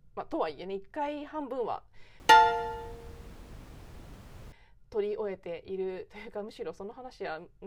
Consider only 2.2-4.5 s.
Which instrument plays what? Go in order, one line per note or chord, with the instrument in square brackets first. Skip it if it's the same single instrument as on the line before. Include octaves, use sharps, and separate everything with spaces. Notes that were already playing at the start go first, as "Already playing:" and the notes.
[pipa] A#4 F5 A5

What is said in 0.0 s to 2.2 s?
まあ、とはいえね1回半分は